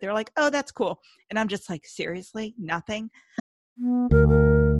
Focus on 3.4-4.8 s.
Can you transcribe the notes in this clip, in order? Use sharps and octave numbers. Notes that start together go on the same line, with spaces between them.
B3
D2 A#4
A#4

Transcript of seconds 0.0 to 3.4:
They're like, "Oh, that's cool," and I'm just like, "Seriously, nothing."